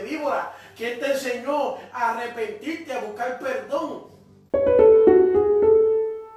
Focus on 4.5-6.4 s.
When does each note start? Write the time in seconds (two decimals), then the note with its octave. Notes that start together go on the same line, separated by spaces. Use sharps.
4.54 C#5
4.66 B4
4.79 A4
5.07 F#4
5.34 G#4
5.62 A4